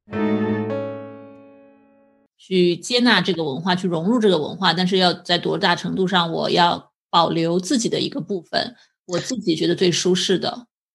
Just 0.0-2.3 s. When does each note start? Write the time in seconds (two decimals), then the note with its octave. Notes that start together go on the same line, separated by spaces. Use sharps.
0.13 A2 G#3 A3 D#4 F#4 A4
0.70 C#4